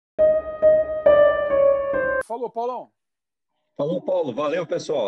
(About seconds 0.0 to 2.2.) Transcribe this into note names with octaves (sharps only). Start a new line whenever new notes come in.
D#5
D#5
D5
C#5
C5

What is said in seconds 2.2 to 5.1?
Falou, Paulão! Falou, Paulo. Valeu, pessoal.